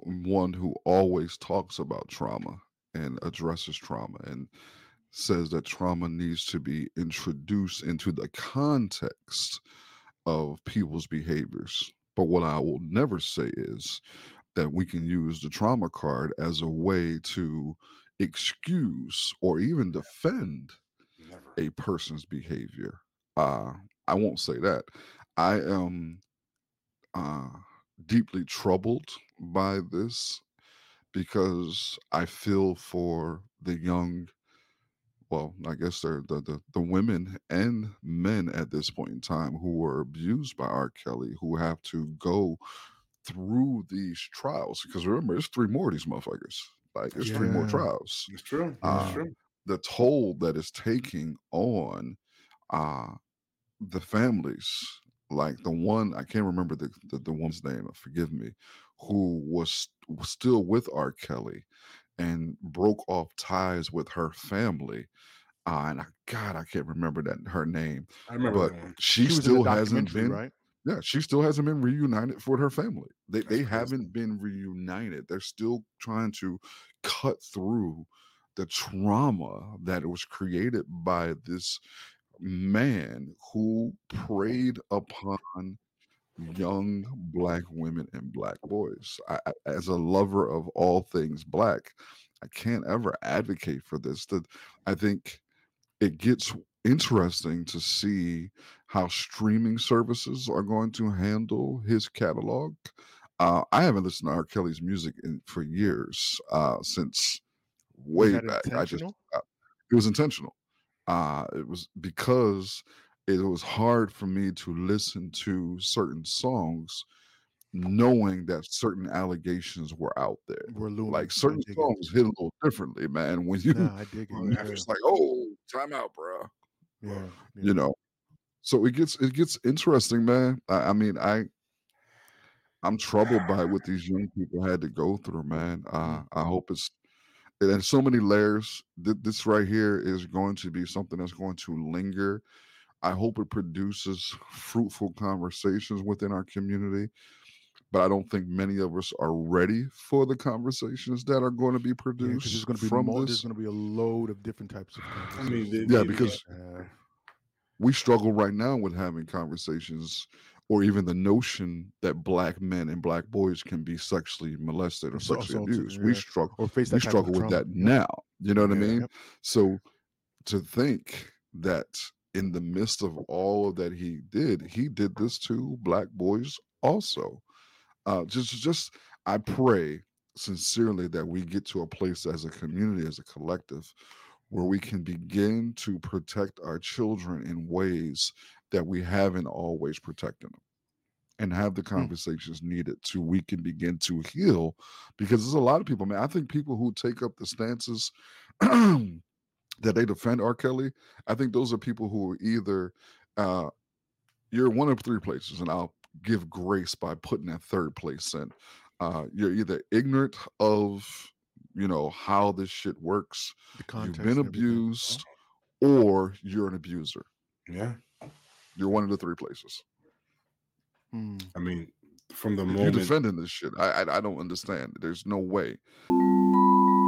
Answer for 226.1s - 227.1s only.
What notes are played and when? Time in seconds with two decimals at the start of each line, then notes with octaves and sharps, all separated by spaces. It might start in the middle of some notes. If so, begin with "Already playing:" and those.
Already playing: G3 C4 F4 A5
226.20 G3
226.53 G3 B5
226.88 G3